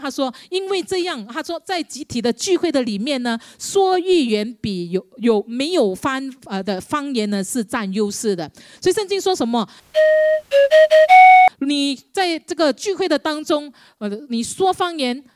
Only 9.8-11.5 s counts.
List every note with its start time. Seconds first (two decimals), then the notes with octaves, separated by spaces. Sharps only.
9.95 D#5
10.52 C#5
10.71 D#5
10.91 D#5
11.09 F#5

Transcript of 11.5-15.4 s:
你在这个聚会的当中，呃，你说方言。